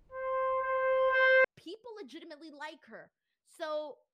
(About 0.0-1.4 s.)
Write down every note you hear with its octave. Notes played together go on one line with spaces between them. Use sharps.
C5
C5
C5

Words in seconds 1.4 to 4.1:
People legitimately like her. So